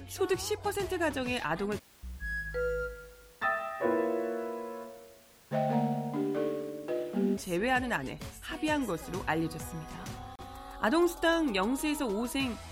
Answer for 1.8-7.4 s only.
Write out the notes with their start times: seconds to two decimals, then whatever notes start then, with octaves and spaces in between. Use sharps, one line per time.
2.03 B1
2.21 G#1 G#6
2.54 B4 F6
3.41 E5 G5 D#6 E6 A6 A#6
3.80 A#3 E4 F4 B4 C#5 E5
5.51 D3 A3 C5 D#5 E5 G5
5.69 A#3 A#4 D5 F#5 A#5
6.14 D4 G4
6.35 D#4 A4 D5
6.88 F4 B4 D#5
7.13 G3 A#3 B3 G4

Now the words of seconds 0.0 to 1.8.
소득 10% 가정의 아동을